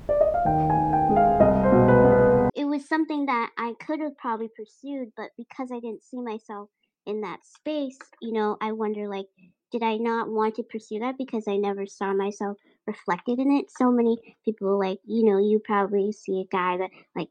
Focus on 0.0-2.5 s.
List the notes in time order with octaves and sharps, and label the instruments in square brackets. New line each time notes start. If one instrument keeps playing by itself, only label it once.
[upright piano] D5
D#5
F5
D#2 G5
G#5
D#3
G5
G#3
F5
C2 D#5
C5
B2
B4
B3
B4